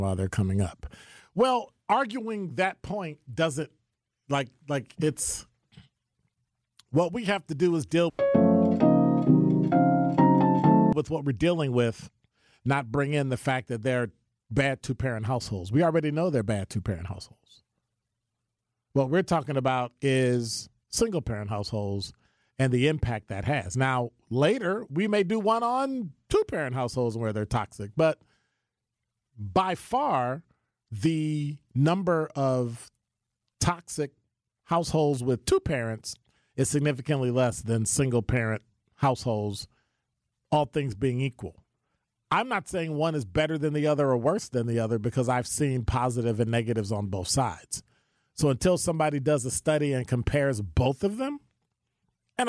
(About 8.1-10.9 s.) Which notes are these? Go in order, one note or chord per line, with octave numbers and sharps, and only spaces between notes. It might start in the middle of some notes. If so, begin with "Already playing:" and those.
C#5
F#2 F3 A3
C#3 F3 A#3 D#4 D#5
C3 D#3 F#3
C#3 F3 C4 D#4 F5
C#3 F#3 C4 D#4 A#5
A5
D#3 F#3 A3 C4 A5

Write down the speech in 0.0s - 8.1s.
while they're coming up. Well, arguing that point doesn't like like it's what we have to do is deal